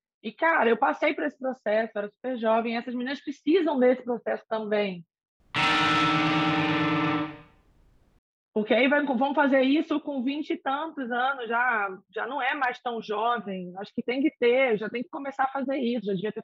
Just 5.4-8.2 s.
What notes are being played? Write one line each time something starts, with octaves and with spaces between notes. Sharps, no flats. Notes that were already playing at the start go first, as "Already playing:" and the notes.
D3 D#3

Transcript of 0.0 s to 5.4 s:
E, cara, eu passei por esse processo, era super jovem, essas meninas precisam desse processo também.